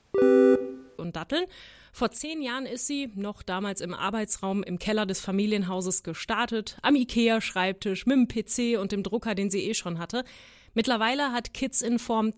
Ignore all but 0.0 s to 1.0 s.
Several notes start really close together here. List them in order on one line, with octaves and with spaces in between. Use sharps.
G4 B4 C4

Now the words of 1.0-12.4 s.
und Datteln. Vor zehn Jahren ist sie, noch damals im Arbeitsraum im Keller des Familienhauses gestartet, am Ikea-Schreibtisch, mit dem PC und dem Drucker, den sie eh schon hatte. Mittlerweile hat Kids in Form